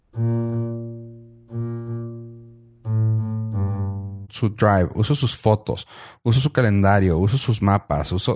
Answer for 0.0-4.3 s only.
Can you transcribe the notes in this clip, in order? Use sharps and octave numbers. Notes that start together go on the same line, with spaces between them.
A#2
A#2
A2
A2
G2